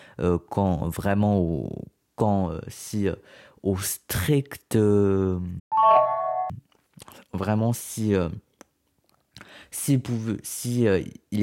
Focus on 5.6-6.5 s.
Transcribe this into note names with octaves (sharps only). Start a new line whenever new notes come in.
A5
C#6
E5
D#5
F#5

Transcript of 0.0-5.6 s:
euh, quand vraiment au, quand si au strict